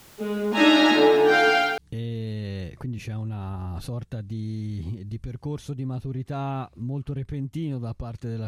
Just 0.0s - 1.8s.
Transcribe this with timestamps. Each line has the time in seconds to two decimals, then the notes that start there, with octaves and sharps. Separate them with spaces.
0.20 G#3
0.55 D4 D#4 F4 E5 G#5 A#5
0.95 D3
1.28 F5 G5